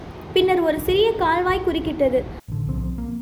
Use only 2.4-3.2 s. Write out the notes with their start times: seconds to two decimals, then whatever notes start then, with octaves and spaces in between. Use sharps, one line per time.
2.48 A1 D3
2.67 B1 F3 C4
2.98 A#3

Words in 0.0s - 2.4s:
பின்னர் ஒரு சிறிய கால்வாய் குறுக்கிட்டது.